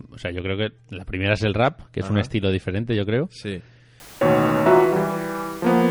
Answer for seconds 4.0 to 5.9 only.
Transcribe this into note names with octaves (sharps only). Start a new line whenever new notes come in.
A1 D#2 B2 C#5
E3 F4 F#4 B4 E5 A#5
E3 G3
F3 A#3 B3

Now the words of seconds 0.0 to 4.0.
O sea, yo creo que la primera es el rap, que es un estilo diferente, yo creo. Sí.